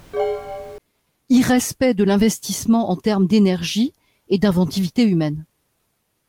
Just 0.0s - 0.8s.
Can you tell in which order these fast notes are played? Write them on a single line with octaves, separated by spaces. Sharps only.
G#4 D5 G5